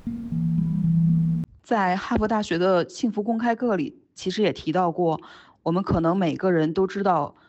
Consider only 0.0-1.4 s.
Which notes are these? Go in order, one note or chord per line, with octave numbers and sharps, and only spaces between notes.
A#3
E3
G3
E3
A#3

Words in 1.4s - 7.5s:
在哈佛大学的幸福公开课里，其实也提到过，我们可能每个人都知道。